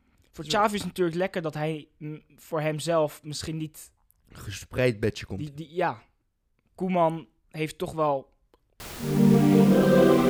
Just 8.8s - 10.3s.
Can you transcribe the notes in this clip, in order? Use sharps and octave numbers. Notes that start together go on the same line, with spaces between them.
D3 G3 A#3
F#3 B3 E4 G4 C5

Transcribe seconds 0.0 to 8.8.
Voor Xavi is het natuurlijk lekker dat hij mm, voor hemzelf misschien niet... gespreid bedje komt. Die, die, ja, Koeman heeft toch wel